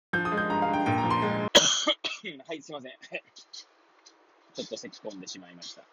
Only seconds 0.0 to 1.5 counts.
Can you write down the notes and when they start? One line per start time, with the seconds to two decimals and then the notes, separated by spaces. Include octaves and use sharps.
0.13 F3 G6
0.25 D#6
0.32 G#3
0.37 G6
0.50 G2 A#5
0.62 F5
0.68 G2
0.73 G5
0.86 A#2 G5
0.98 A#5
1.03 F3
1.10 C6
1.22 G#3